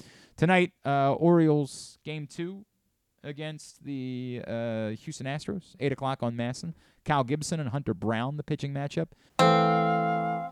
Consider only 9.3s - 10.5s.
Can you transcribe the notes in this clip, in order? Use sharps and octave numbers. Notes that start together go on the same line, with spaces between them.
E3 A3 C4 F5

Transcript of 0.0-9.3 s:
Tonight, uh, Orioles game two against the uh, Houston Astros, 8 o'clock on MASN. Kyle Gibson and Hunter Brown, the pitching matchup.